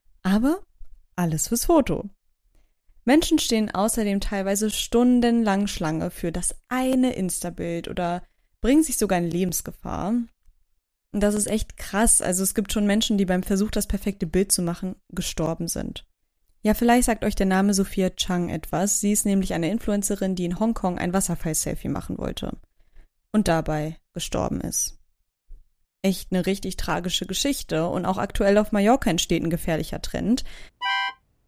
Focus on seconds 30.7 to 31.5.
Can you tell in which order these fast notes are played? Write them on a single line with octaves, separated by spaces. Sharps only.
B5 G5 C6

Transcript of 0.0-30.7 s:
Aber alles fürs Foto. Menschen stehen außerdem teilweise stundenlang Schlange für das eine Insta-Bild oder bringen sich sogar in Lebensgefahr. Und das ist echt krass. Also es gibt schon Menschen, die beim Versuch, das perfekte Bild zu machen, gestorben sind. Ja, vielleicht sagt euch der Name Sophia Chang etwas. Sie ist nämlich eine Influencerin, die in Hongkong ein Wasserfall-Selfie machen wollte und dabei gestorben ist. echt eine richtig tragische Geschichte und auch aktuell auf Mallorca entsteht ein gefährlicher Trend.